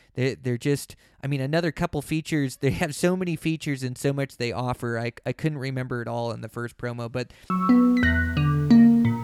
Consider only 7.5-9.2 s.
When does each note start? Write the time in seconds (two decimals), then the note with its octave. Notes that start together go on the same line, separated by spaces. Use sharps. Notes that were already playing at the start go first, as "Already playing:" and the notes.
Already playing: F#3 C#6 E6
7.69 B3
7.97 B6
8.03 E2 F#6 A#6
8.37 D3
8.71 A#3
9.05 A#2